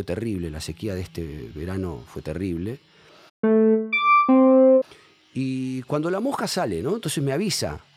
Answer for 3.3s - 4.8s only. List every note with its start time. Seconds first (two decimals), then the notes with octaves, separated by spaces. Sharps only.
3.43 A3
3.93 D6
4.29 C4